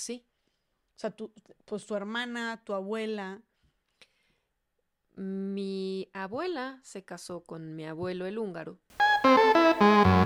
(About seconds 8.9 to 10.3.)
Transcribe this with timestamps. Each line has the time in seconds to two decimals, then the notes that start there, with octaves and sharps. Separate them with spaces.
9.00 G#5
9.24 C4
9.37 A4
9.55 E4
9.81 G#3
10.05 F#2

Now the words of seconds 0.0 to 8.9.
Sí. O sea, tu, pues tu hermana, tu abuela. Mi abuela se casó con mi abuelo el húngaro.